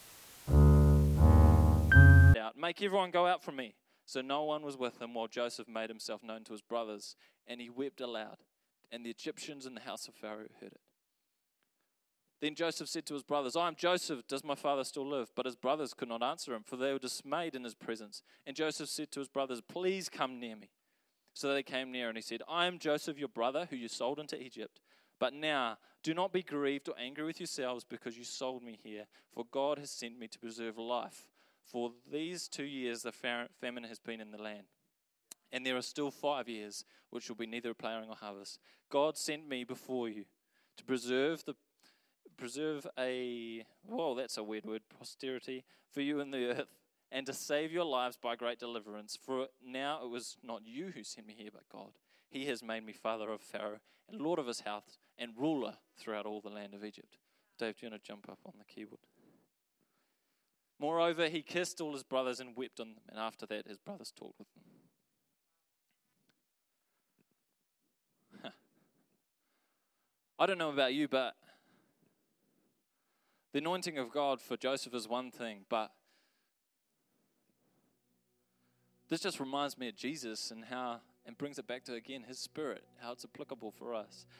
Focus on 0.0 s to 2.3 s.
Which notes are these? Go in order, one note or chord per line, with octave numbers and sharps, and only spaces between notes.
D2
G1 D#2
F2 C#3 G6